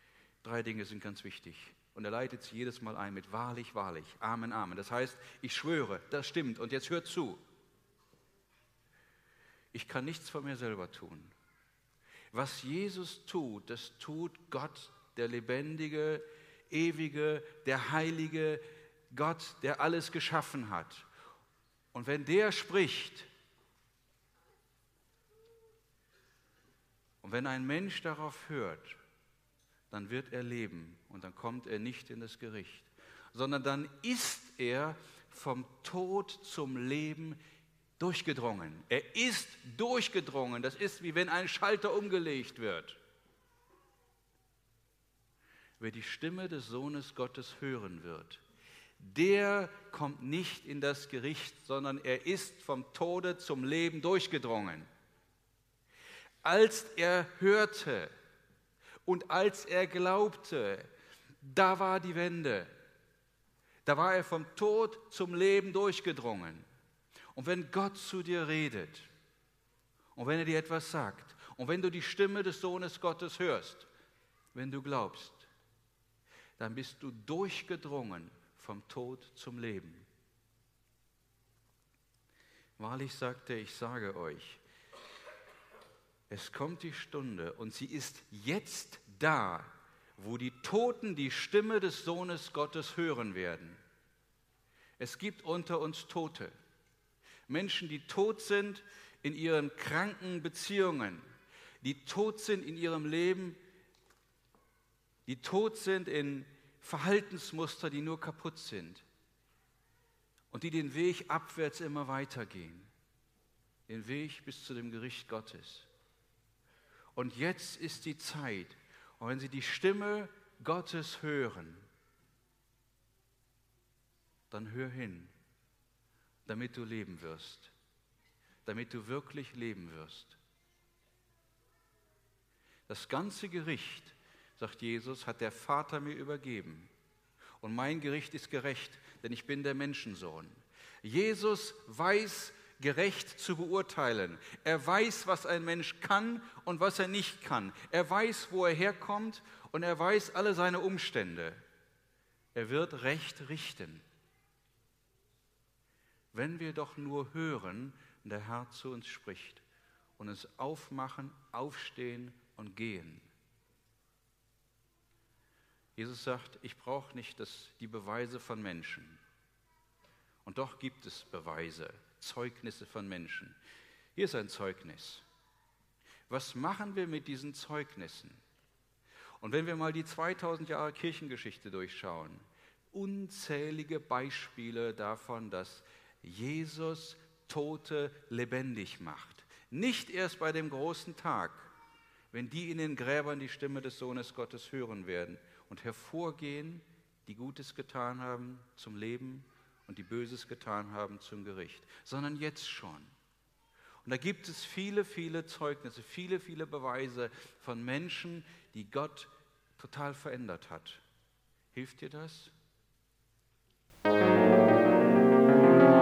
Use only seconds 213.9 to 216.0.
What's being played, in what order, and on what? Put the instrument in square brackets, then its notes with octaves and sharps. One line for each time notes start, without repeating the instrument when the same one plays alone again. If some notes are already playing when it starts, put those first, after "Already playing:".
[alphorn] G#2 [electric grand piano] D#4
[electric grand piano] F#3
[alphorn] A2 [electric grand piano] A#3
[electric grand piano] G4
[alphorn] A#2 [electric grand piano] D#4
[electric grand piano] F#3
[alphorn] C3 [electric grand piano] A#3
[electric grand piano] G4
A#3
C#3
F3
C#4